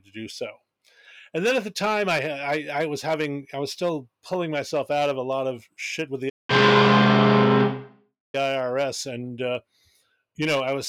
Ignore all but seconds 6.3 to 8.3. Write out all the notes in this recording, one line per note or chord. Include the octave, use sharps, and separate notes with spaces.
C3 G#3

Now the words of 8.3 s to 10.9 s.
IRS, and uh, you know, I was